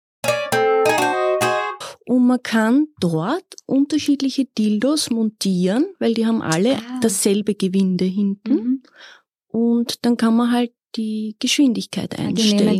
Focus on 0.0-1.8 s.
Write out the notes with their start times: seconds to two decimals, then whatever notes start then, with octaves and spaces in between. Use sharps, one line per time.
0.24 C#4 D5
0.52 C4 A4
0.86 D#4 G#4
0.98 D4 F#4 C5
1.13 D#5
1.41 F#4 G#4 C5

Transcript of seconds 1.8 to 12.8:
Und man kann dort unterschiedliche Dildos montieren, weil die haben alle Ah. dasselbe Gewinde hinten. Mhm. Und dann kann man halt die Geschwindigkeit Die nehmen einstellen.